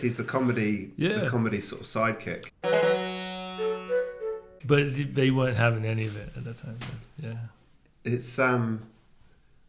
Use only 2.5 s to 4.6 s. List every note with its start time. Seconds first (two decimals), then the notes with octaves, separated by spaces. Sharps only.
2.64 F#3 B4
2.73 G#3
2.83 F#3
3.58 A4
3.89 B4
4.20 A4